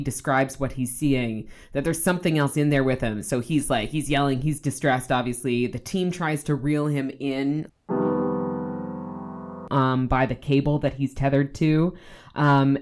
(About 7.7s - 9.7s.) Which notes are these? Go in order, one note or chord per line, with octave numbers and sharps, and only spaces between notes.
F2 C3 D#3 G3 B3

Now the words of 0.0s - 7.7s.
describes what he's seeing that there's something else in there with him. So he's like, he's yelling, he's distressed, obviously. The team tries to reel him in